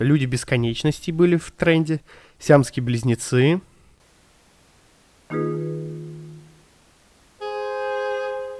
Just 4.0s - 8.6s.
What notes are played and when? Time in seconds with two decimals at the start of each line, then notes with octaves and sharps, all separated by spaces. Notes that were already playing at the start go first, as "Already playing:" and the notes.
5.30 D#3 A#3 D#4 F4 G#4 B4
7.41 G#4 C5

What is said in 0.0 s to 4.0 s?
Люди бесконечности были в тренде. Сиамские близнецы.